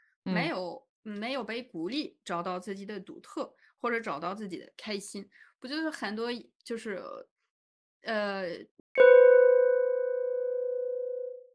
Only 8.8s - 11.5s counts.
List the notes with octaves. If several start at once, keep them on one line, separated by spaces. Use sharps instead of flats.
B4 C5 C#7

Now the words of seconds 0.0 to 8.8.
没有没有被鼓励找到自己的独特，或者找到自己的开心。不就是很多，就是，呃，